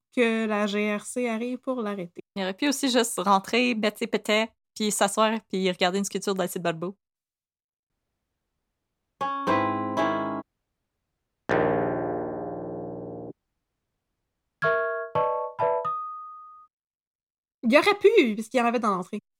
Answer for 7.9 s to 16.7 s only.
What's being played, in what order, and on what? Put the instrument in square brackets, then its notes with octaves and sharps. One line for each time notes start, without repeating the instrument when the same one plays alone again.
[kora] C#4
G#2 C4 E4 B4
D#3 G#3 C#4 E4
[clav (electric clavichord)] A#1 D#2
[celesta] A#4 E5 C#6 F6 G#6
B4 D5 D#5 A5 C#6
B4 D5 E5 A5 B5
D#6